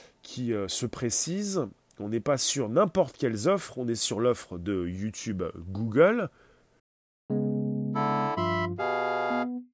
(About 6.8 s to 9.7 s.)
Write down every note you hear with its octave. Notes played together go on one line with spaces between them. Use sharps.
C#3 G#3 B3
D3 E4 A4
G2 F3 F4 E5 B5 C6
B2 G4 G#4 F5
B3